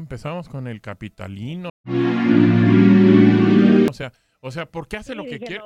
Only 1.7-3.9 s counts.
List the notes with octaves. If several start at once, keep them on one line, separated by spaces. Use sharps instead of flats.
B2 F#3 A#3 C#4 F4
A2 F3 A#3 D4
G3 A#3 C#4 F#4
A2 E3 A3 D4 F#4
G3 A#3 D#4 G4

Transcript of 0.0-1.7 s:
Empezamos con el capitalino.